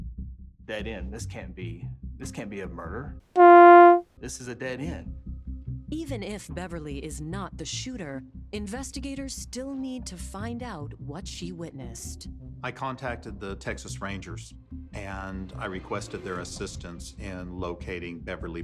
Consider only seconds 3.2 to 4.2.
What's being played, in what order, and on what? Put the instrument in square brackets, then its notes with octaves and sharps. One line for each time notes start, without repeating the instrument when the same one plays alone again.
[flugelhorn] F4